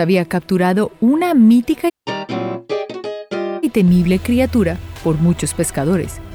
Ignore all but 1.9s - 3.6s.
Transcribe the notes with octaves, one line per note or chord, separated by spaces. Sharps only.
D#3 G3 D5 A#5
A#2 F#3 G3 C4 E4
G4 G#4 D5 D#5 G5
D#4 F#4
G#4 D#5
G3 F4 G4 D#5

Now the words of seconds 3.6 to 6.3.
y temible criatura por muchos pescadores.